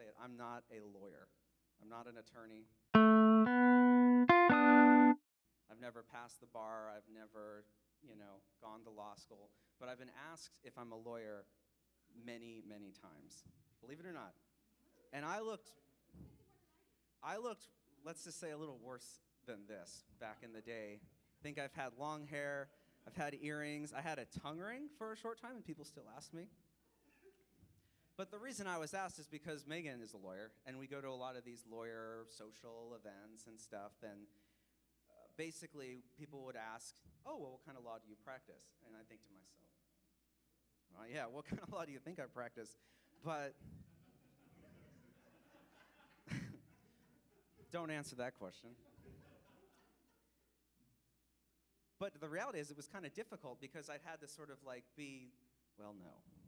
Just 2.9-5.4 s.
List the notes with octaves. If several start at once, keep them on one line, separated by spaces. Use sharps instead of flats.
A3
B3
F4
B3 D4 D#6